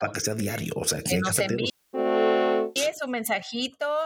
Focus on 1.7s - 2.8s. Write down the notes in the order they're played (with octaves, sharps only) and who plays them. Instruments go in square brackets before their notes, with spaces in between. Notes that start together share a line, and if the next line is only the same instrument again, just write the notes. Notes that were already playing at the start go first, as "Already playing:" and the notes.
[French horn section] A3 C4 F#4 A4 D5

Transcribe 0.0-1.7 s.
Para que sea diario, o sea, que, que nos cafeteros.